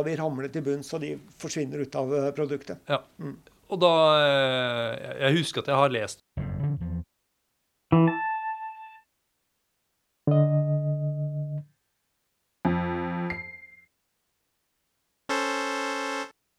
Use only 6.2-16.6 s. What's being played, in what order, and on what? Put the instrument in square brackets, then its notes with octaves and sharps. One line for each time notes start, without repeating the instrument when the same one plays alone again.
[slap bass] F#1 F2 G#2
C#3 E3 F3 C#4
E2 F3
[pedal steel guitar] E3
A5
[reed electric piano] D3 D#5
[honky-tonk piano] F2
C7
[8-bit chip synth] C#4 A4 C5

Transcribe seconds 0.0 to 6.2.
vil ramle til bunns, og de forsvinner ut av eh, produktet. Ja. Og da eh, Jeg husker at jeg har lest